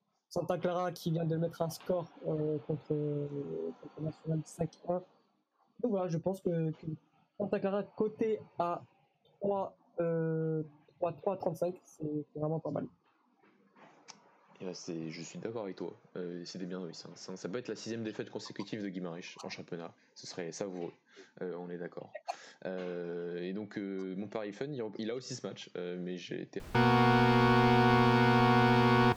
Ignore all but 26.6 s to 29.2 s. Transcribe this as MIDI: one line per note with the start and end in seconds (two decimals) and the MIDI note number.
26.75 29.12 47
26.75 29.12 58
26.75 29.12 66